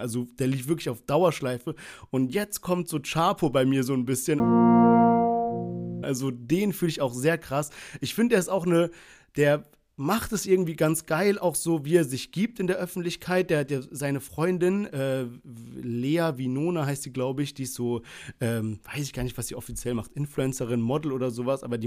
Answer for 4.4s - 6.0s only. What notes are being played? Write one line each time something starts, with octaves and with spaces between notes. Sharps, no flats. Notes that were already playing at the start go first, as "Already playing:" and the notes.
Already playing: A#2 F3 A#3
A#2 F3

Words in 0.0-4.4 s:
Also der lief wirklich auf Dauerschleife. Und jetzt kommt so Chapo bei mir so ein bisschen.